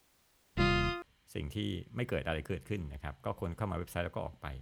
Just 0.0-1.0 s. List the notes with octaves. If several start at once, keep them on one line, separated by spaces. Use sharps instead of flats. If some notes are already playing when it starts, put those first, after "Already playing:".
D#1 C3 G3 F4 D#6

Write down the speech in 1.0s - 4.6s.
สิ่งที่ไม่เกิดอะไรเกิดขึ้นนะครับ ก็ควรเข้ามาเว็บไซต์แล้วก็ออกไป